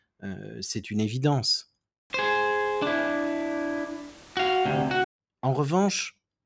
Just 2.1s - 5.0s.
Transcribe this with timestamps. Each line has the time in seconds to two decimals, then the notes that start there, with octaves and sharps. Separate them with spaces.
2.14 G#4 C5
2.82 D4 E4
4.37 F#4 F5
4.65 D2 C3
4.91 F#4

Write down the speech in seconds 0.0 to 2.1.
euh, c'est une évidence.